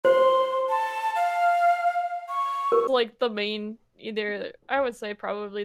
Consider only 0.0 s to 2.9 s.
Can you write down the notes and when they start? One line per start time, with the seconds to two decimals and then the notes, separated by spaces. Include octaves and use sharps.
0.05 C5 C6
0.69 A5
1.16 F5
2.29 C#6
2.72 A#4